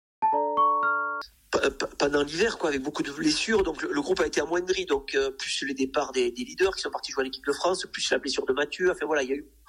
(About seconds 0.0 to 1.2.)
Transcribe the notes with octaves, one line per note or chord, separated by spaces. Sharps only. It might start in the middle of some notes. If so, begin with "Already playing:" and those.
A5
D4 A4 D5 A#5
C#6
F6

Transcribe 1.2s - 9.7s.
pendant l'hiver, quoi, avec beaucoup de blessures. Donc le, groupe a été amoindri. Donc euh, plus les départs des, leaders qui sont partis jouer à l'équipe de France, plus la blessure de Mathieu. Enfin voilà, il y a eu